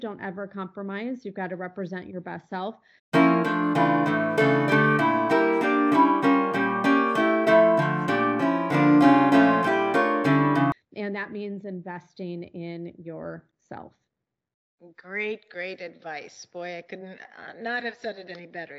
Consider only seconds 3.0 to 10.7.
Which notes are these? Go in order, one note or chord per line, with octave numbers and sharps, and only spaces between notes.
F3 A#3 C#4 E4 A#4
F3 A3 D4
C#3 E3 A3 D4 F4
A2 E3 A3
C#3 E3 A3 D4 A4
D3 A3 E4 G4 D5
A#2 A3 E4
G3 A#3 E4 G4 A#4
A#3 D4 G4 D5
D3 G3 C#4 E4
G3 C#4 F4 A#4
A#2 G3 C#4 G4
A#3 C#4 G4 D5
A3 E4 G4
F3 A3 E4 A4 E5
D3 F3 A3
A#2 A3 D4 G4 D5
F3 C#4 E4
D3 F3 A#3 D4
C#3 G3 C#4 F4
A#2 F3 A3 C#4 F4
A#2 G3 C#4 E4 G4
A3 D4 F4 A#4 C#5
D3 G3 C#4 E4 A4
C#3 E3